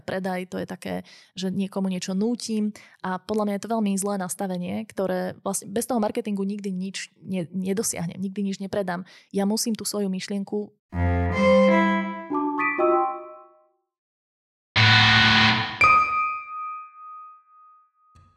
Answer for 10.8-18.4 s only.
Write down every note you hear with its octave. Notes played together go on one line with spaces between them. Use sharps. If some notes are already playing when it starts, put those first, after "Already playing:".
F2
G3 C5
E4
D4 F#4 A5 D6
C#6 D#6 A6 B6 D7 D#7
F4 F#4 D#5 G5 C#6 E6
C6
A2 F#4
D#6 D7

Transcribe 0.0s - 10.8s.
predaj, to je také, že niekomu niečo nútim. A podľa mňa je to veľmi zlé nastavenie, ktoré vlastne bez toho marketingu nikdy nič ne, nedosiahnem, nikdy nič nepredám. Ja musím tú svoju myšlienku